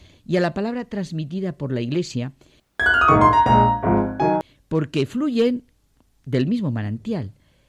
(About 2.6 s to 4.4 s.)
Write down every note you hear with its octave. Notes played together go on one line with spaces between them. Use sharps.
G#6
F#6
F6
D#6
A#1 G#2 D#3 C#6
C6
A#5
A#1 A#2 G#3 A#5
G#1 G#2 F3 G#3
D#3 F#3 G#5